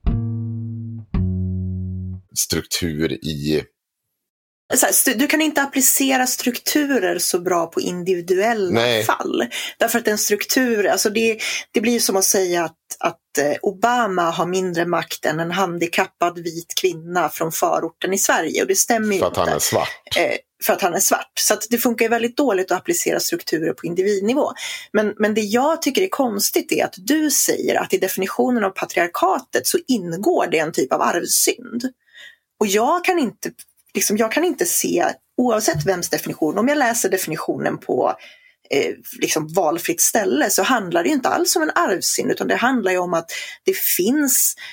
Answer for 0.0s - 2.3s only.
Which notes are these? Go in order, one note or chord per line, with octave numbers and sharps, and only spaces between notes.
A2 A#3
F#2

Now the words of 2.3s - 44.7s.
struktur i här, du kan inte applicera strukturer så bra på individuella Nej. fall. Därför att en struktur, alltså det, det blir som att säga att, att eh, Obama har mindre makt än en handikappad vit kvinna från förorten i Sverige. Och det stämmer ju För att han är svart. Eh, för att han är svart. Så det funkar väldigt dåligt att applicera strukturer på individnivå. Men, men det jag tycker är konstigt är att du säger att i definitionen av patriarkatet så ingår det en typ av arvsynd. Och jag kan inte liksom, jag kan inte se, oavsett vems definition, om jag läser definitionen på eh, liksom valfritt ställe så handlar det inte alls om en arvsynd utan det handlar ju om att det finns